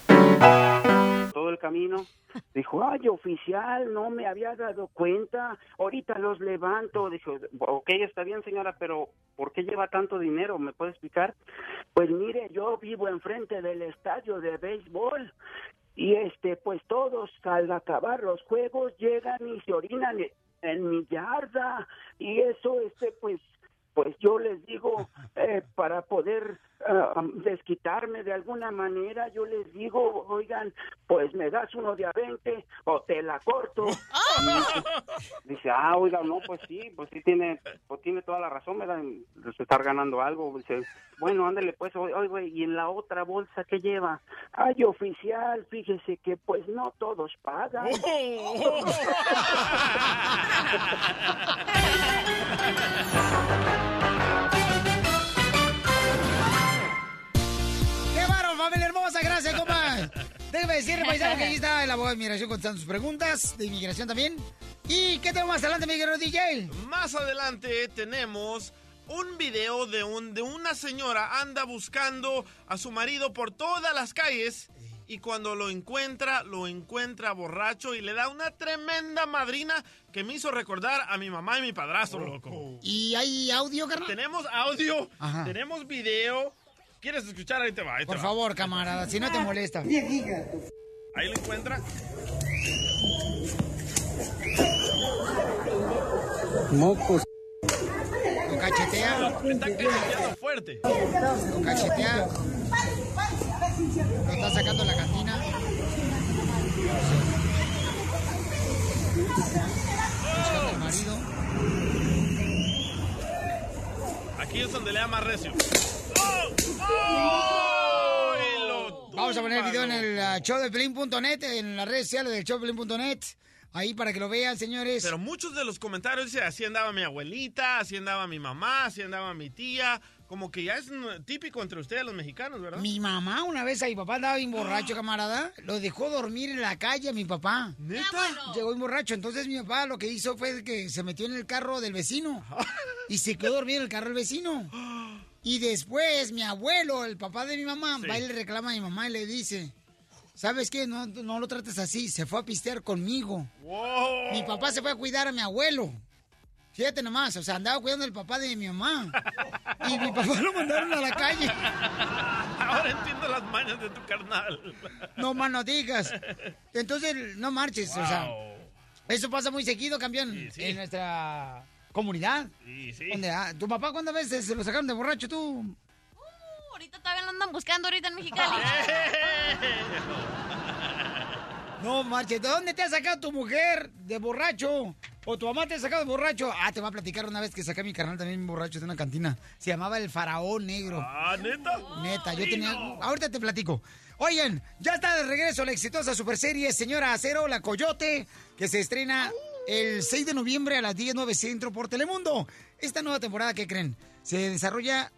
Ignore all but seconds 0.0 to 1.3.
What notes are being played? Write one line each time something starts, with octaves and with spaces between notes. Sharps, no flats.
D3 F#3 G3 A3 C#4
B2 F#4 B4 E5 G#5 E7
G3 B3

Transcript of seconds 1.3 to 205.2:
todo el camino? Dijo, ay, oficial, no me había dado cuenta, ahorita los levanto. Dijo, ok, está bien señora, pero ¿por qué lleva tanto dinero? ¿Me puede explicar? Pues mire, yo vivo enfrente del estadio de béisbol y este, pues todos al acabar los juegos llegan y se orinan en mi yarda y eso, este, pues pues yo les digo, eh, para poder ah, desquitarme de alguna manera, yo les digo, oigan, pues me das uno de a 20 o te la corto. Dice, ah, oiga, no, pues sí, pues sí tiene, pues tiene toda la razón, me dan, estar ganando algo. Dice, bueno, ándale pues, oye, güey, y en la otra bolsa que lleva, ay, oficial, fíjese que pues no todos pagan. familia hermosa! Gracias, compa. Déjame decirle, paisano, que aquí está el abogado de inmigración contestando sus preguntas, de inmigración también. ¿Y qué tenemos más adelante, mi querido DJ? Más adelante tenemos un video de, un, de una señora anda buscando a su marido por todas las calles y cuando lo encuentra, lo encuentra borracho y le da una tremenda madrina que me hizo recordar a mi mamá y mi padrastro, loco. ¿Y hay audio, carnal? Tenemos audio, Ajá. tenemos video. ¿Quieres escuchar? Ahí te va. ahí te Por va. favor, camarada, si no te molesta. Ahí lo encuentra. Mocos. Lo cachetea. Me está cacheteando fuerte. Lo cachetea. Lo está sacando la cantina. Marido. Aquí es donde le da más recio. Vamos a poner el video en el uh, showdepelín.net, en las redes sociales del showdepelín.net. Ahí para que lo vean, señores. Pero muchos de los comentarios dicen, así andaba mi abuelita, así andaba mi mamá, así andaba mi tía. Como que ya es mm, típico entre ustedes los mexicanos, ¿verdad? Mi mamá una vez a mi papá andaba bien borracho, camarada. Lo dejó dormir en la calle a mi papá. ¿Neta? Llegó bien borracho. Entonces mi papá lo que hizo fue que se metió en el carro del vecino. Y se quedó dormido en el carro del vecino. Y después mi abuelo, el papá de mi mamá, Sí. va y le reclama a mi mamá y le dice... ¿Sabes qué? No, no lo trates así. Se fue a pistear conmigo. Wow. Mi papá se fue a cuidar a mi abuelo. Fíjate nomás, o sea, andaba cuidando al papá de mi mamá. Y mi papá lo mandaron a la calle. Ahora entiendo las mañas de tu carnal. No más no digas. Entonces, no marches, o sea. Eso pasa muy seguido, campeón, en nuestra comunidad. Sí, sí. Donde, ah, ¿Tu papá cuántas veces se lo sacaron de borracho tú? Uh, ahorita todavía lo andan buscando ahorita en Mexicali. No marches, ¿de dónde te ha sacado tu mujer de borracho? ¿O tu mamá te ha sacado de borracho? Ah, te voy a platicar una vez que saqué a mi carnal también borracho de una cantina. Se llamaba el faraón negro. Ah, ¿neta? Neta, yo Sí, tenía... no. Ahorita te platico. Oigan, ya está de regreso la exitosa superserie Señora Acero, La Coyote, que se estrena el 6 de noviembre a las 10, 9 centro por Telemundo. Esta nueva temporada, ¿qué creen? Se desarrolla